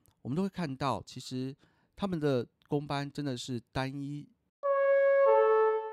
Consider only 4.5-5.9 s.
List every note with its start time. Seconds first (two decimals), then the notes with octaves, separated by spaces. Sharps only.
4.65 C#5
5.26 A4